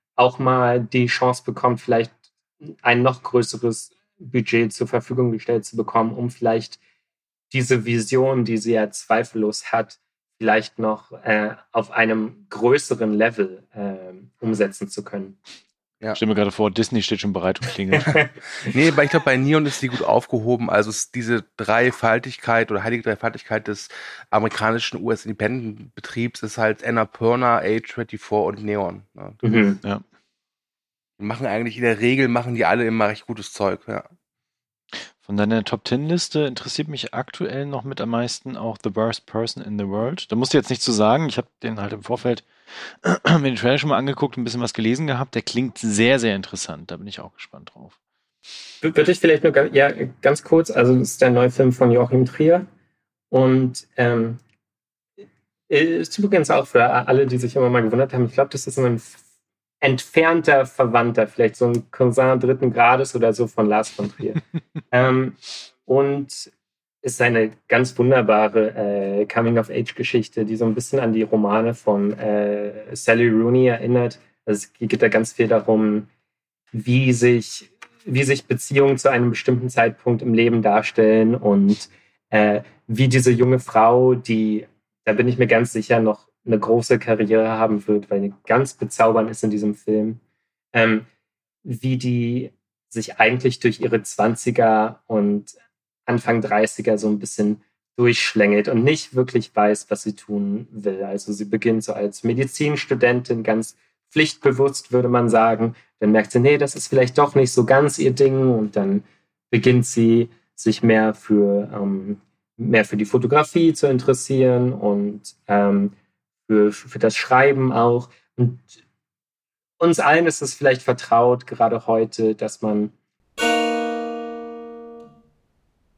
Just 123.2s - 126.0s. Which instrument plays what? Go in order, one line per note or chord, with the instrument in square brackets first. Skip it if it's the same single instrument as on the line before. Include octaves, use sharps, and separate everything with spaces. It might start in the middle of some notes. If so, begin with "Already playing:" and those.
[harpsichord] A#3 D#4 A#4 B4 C#5